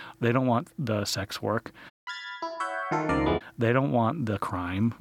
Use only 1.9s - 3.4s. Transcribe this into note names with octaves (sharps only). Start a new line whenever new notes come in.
B5 F6 G#6 A6
E4
C#5 E5 F#5 G6
D#3 F4 A4
C#2 D#3 F3 A#4 D5 C7
F2 E3 G#3 B3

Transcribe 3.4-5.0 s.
They don't want the crime.